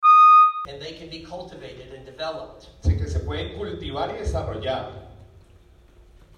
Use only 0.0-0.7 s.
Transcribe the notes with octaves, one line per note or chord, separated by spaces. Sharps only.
D#6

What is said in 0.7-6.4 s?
and they can be cultivated and developed. sí que se pueden cultivar y desarrollar.